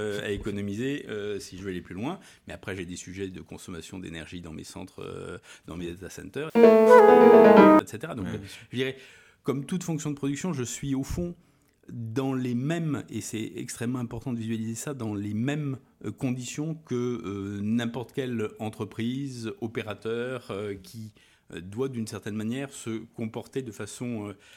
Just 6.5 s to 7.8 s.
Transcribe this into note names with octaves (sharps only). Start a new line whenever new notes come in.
A#3
A3
B4
G#4
B3
A#3
A3
G#3
G3 D#4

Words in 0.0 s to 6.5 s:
à économiser si je veux aller plus loin. Mais après, j'ai des sujets de consommation d'énergie dans mes centres, dans mes data centers,